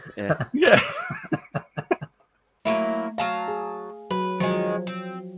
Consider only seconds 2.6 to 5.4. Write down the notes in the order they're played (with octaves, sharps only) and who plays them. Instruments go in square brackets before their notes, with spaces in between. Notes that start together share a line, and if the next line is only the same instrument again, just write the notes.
[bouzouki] F#3 A#3 E4 [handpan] A3
[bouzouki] F#3 A5 A#5 [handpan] F5
[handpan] G#4
[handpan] F#3 [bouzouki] B4
[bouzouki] D#3 G#3 [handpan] F3 F#3
[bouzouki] C4